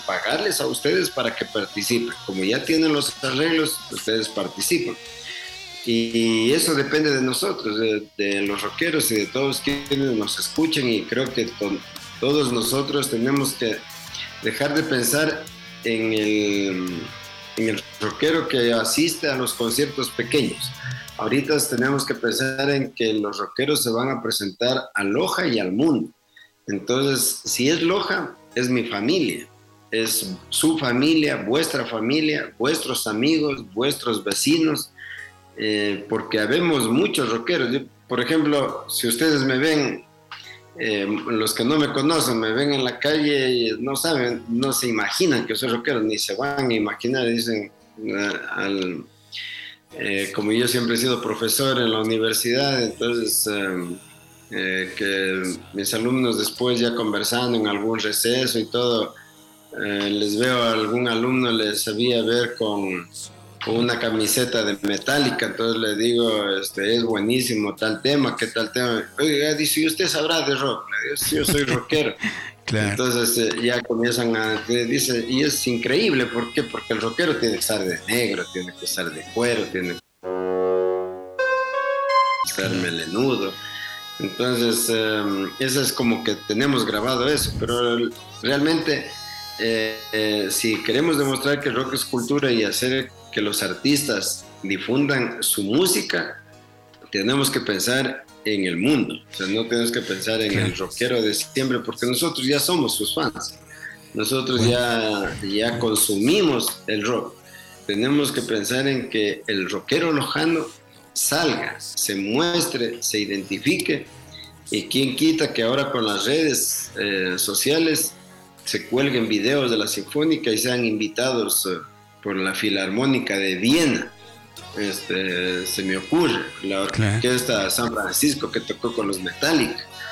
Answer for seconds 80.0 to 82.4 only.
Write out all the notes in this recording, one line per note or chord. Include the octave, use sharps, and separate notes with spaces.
F#2
C5
C#5
C6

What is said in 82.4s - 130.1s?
estar melenudo. Entonces, em, eso es como que tenemos grabado eso, pero realmente eh, eh, si queremos demostrar que el rock es cultura y hacer que los artistas difundan su música, tenemos que pensar en el mundo. O sea, no tenemos que pensar en el rockero de siempre, porque nosotros ya somos sus fans. Nosotros ya, ya consumimos el rock. Tenemos que pensar en que el rockero lojano salga, se muestre, se identifique. Y quien quita que ahora con las redes eh, sociales se cuelguen videos de la Sinfónica y sean invitados eh, por la Filarmónica de Viena este, se me ocurre, la orquesta San Francisco que tocó con los Metallica.